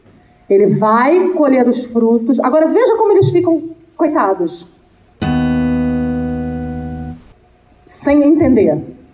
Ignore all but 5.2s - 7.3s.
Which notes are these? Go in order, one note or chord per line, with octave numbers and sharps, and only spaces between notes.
D#2 B3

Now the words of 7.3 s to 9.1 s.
Sem entender.